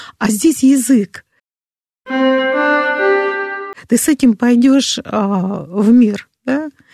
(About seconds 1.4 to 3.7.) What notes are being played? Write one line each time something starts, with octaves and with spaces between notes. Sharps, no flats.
C4
D4
G4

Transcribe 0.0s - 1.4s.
А здесь язык.